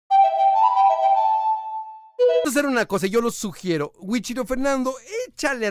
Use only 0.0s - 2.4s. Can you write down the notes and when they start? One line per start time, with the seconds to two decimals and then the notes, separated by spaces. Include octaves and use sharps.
0.10 G5
0.23 E5
0.37 G5
0.54 A5
0.62 B5
0.76 G5
0.89 E5
1.01 G5
1.15 A5
2.19 B4
2.28 E5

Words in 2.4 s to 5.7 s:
a hacer una cosa, yo lo sugiero. Wichiro Fernando, échale